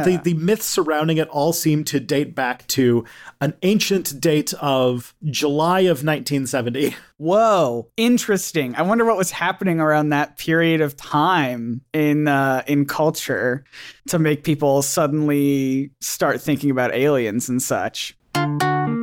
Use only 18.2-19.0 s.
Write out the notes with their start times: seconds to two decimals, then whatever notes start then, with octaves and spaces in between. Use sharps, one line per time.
18.35 D3 F4
18.60 D3 F#4
18.87 A#3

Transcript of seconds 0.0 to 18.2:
the the myths surrounding it all seem to date back to an ancient date of July of 1970. Whoa, interesting. I wonder what was happening around that period of time in uh, in culture to make people suddenly start thinking about aliens and such.